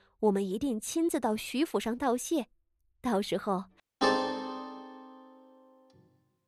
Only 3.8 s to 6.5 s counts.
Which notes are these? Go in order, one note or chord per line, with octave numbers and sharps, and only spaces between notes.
C4 D#4 G#4 A4 C5 D5